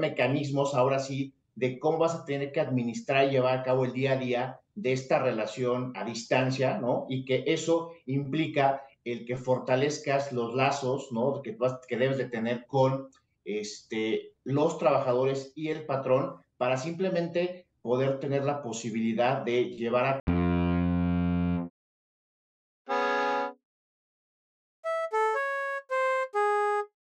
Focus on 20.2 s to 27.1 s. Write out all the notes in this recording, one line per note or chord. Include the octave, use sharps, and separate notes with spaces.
F2
B3 C#4 G#4
E5
A4
C#5
C5
G#4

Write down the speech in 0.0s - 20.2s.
mecanismos, ahora sí, de cómo vas a tener que administrar y llevar a cabo el día a día de esta relación a distancia, ¿no? Y que eso implica el que fortalezcas los lazos, ¿no? Que, que debes de tener con este, los trabajadores y el patrón para simplemente poder tener la posibilidad de llevar a